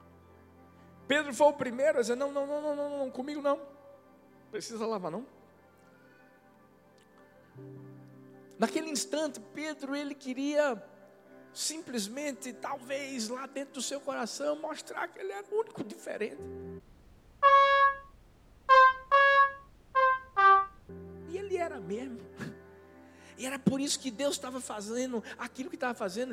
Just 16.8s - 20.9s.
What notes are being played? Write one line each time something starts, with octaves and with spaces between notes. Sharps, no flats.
C#5
C5
C#5
C5
G4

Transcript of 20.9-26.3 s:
E ele era mesmo. E era por isso que Deus estava fazendo aquilo que estava fazendo.